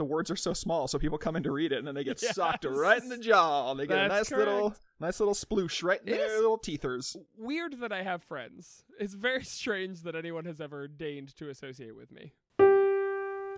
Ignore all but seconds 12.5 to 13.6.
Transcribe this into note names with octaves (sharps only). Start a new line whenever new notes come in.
G4